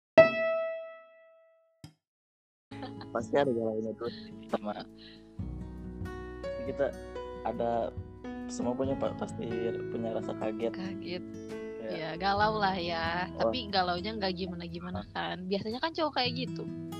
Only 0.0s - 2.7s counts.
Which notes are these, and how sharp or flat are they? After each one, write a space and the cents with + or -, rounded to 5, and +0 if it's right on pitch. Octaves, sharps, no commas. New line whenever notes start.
E5 -15